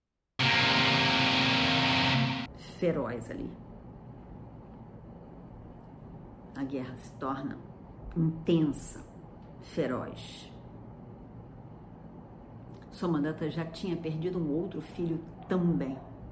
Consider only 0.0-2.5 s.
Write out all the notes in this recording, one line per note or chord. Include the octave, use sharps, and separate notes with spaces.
C3 A#3